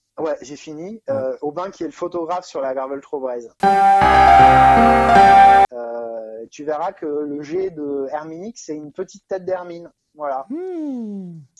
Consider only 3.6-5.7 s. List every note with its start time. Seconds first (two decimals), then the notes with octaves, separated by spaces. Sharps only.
3.63 G3 G5
4.01 C2 G#5
4.14 G5
4.27 F5
4.39 C3 G5
4.77 A#3
5.09 F5
5.15 G3 G5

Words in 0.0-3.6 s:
Ouais, j'ai fini. Euh, Aubin qui est le photographe sur la Gravel Trobraise.